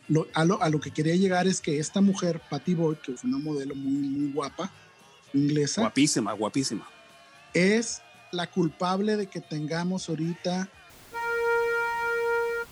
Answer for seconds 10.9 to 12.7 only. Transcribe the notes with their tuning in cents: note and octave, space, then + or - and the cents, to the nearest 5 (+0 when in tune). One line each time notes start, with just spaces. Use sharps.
A#4 +5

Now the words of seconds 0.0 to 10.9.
a, lo, que quería llegar es que esta mujer, Patty Boyd, que fue una modelo muy, muy guapa, inglesa. Guapísima, guapísima. Es la culpable de que tengamos ahorita